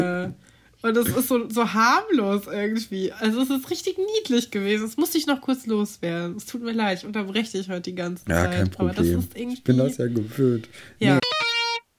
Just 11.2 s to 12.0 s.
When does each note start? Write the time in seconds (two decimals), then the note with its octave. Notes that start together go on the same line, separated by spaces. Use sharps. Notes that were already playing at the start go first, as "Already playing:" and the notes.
11.23 B4
11.32 D#5
11.40 A#4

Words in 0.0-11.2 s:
Äh, und es ist so, so harmlos irgendwie. Also es ist richtig niedlich gewesen. Es musste ich noch kurz loswerden. Es tut mir leid, ich unterbreche dich heute die ganze ja, Zeit. Ja, kein Problem. ich bin das ja gewöhnt. Ja.